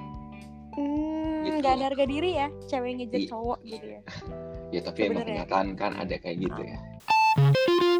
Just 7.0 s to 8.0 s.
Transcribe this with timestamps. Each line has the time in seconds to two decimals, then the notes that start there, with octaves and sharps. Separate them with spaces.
7.10 A5
7.38 C#3
7.55 C5
7.68 F4
7.81 F4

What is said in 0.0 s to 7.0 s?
Hmm, gitu. gak ada harga diri ya cewek ngejar I, cowok gitu ya. Ya tapi emang kenyataan kan ada kayak gitu ya